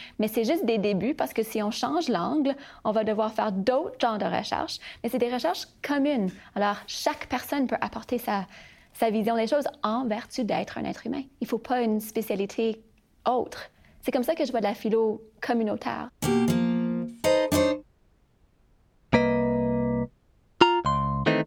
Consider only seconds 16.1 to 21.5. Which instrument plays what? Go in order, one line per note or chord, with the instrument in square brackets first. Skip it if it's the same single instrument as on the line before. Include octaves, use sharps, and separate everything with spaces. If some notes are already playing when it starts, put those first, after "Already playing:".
[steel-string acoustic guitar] B2 A#3 G4
F3 A#3
D#4 A4 B4 C5 D#5
D4 D#4 A4 C5 C#5
[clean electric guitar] C2 A#3 B4 D#5
F4 A#5
C#2 C6
D#3 E3 A3 C4 D#4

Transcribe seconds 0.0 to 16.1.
mais c'est juste des débuts parce que si on change l'angle, on va devoir faire d'autres genres de recherches. Mais c'est des recherches communes. Alors, chaque personne peut apporter sa, sa vision des choses en vertu d'être un être humain. Il ne faut pas une spécialité autre. C'est comme ça que je vois de la philo communautaire.